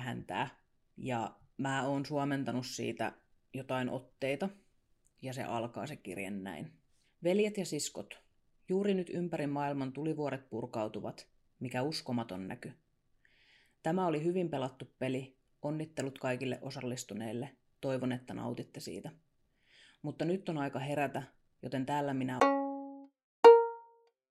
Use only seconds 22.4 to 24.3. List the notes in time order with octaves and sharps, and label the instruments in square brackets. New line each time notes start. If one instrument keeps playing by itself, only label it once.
[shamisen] C#4
A#4